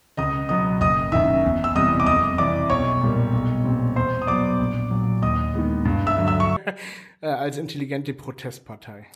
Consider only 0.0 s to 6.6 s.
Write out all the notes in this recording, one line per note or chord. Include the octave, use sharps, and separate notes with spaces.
C#2 D#5 D#6
B2 F#3 B3 D#5 D#6
F#1 D#5 D#6
F#2 D#3 E5 E6
E2
E6
C3 E3 G3 B3 D#5 D#6
D6
F2 D#5 D#6
C3 E3 D5 D6
B1 C#5 C#6
A#2 G3 A#3
B1
A#2 G3 C4
E2 C5 C6
D#6
B2 F#3 B3 D5 D6
A#1
A#2 F#3
D#2 D#5 D#6
D#3 G#3 B3
G2
E5 E6
D3 F#3
E5 E6
C#6